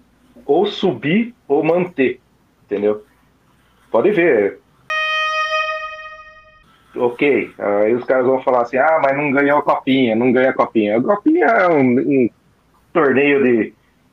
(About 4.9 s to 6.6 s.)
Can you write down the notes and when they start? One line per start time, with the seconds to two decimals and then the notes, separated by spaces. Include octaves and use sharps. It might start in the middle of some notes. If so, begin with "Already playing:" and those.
Already playing: D#5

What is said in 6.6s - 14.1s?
ok. Aí os caras vão falar assim, ah, mas não ganhou a copinha, não ganha a copinha. A copinha é um, um torneio de,